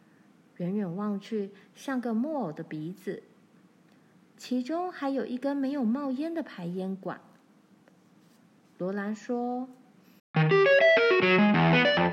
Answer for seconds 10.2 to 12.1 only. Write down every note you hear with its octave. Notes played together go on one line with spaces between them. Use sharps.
D#3
G4
C#5
E5
A#4
F#4
F#3
G#3
E2
B3
D5
F2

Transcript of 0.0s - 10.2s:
远远望去像个木偶的鼻子。其中还有一根没有冒烟的排烟管。罗兰说